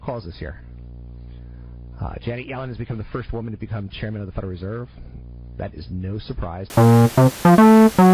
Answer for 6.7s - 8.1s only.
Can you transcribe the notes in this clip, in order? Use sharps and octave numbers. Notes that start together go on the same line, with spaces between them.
A#2
C3
F3
A3
F#3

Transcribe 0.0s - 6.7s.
calls this year. Uh, Janet Yellen has become the first woman to become chairman of the Federal Reserve. That is no surprise